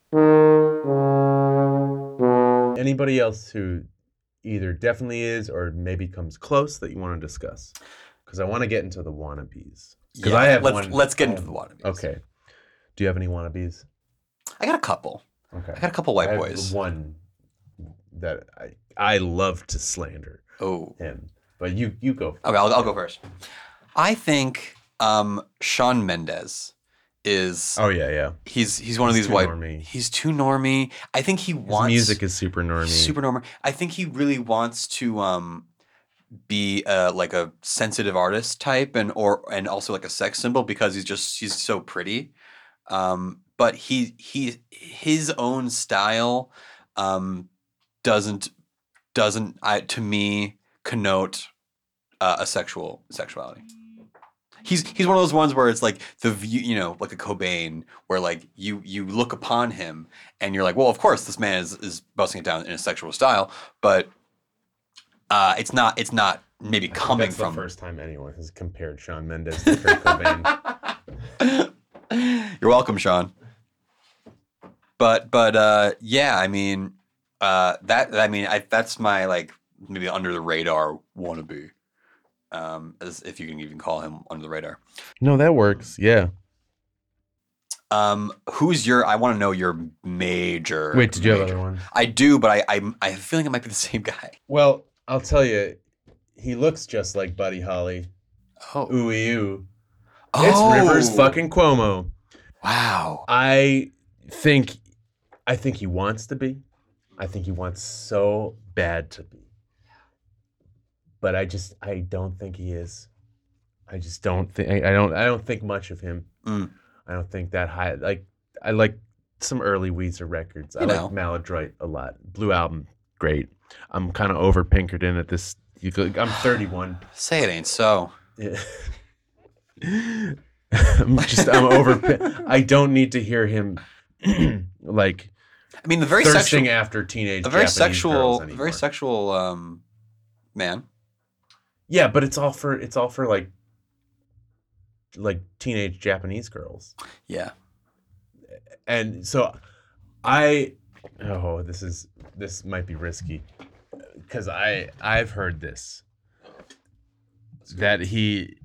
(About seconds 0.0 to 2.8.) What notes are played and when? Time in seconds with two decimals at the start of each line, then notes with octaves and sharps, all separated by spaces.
0.13 D#3
0.85 C#3
2.19 B2